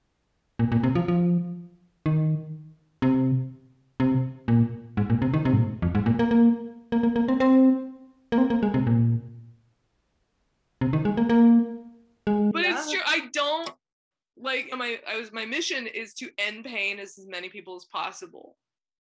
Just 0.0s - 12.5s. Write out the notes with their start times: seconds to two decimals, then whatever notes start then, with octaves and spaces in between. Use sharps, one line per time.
0.59 A#2
0.72 A#2
0.83 C3
0.95 F3
1.08 F3
2.06 D#3
3.02 C3
4.00 C3
4.48 A#2
4.97 G#2
5.10 A#2
5.22 C3
5.34 D#3
5.45 C3
5.53 G#2
5.58 A#2
5.82 F2
5.95 G#2
6.06 A#2
6.19 A#3
6.31 A#3
6.92 A#3
7.03 A#3
7.16 A#3
7.28 C4
7.40 C4
8.32 A#3
8.38 C4
8.50 A#3
8.63 G#3
8.74 C3
8.87 A#2
10.81 C3
10.93 D#3
11.05 G#3
11.17 A#3
11.29 A#3
12.27 G#3